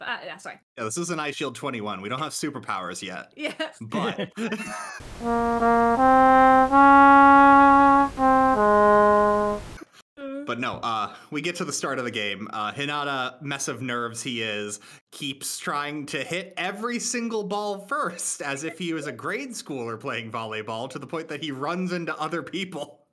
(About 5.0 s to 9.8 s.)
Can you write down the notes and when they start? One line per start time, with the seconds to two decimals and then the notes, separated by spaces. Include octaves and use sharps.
5.23 A#3
5.60 A#3
5.97 C4
6.71 C#4
8.18 C4
8.55 G#3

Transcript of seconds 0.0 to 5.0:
Uh, yeah, sorry. yeah, this is an Eyeshield 21. We don't have superpowers yet. Yeah. But